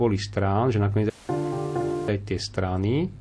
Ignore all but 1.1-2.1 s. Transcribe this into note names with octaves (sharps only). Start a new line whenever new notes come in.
D3 F4
D3 G4
D3 F4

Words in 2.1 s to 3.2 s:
aj tie strany,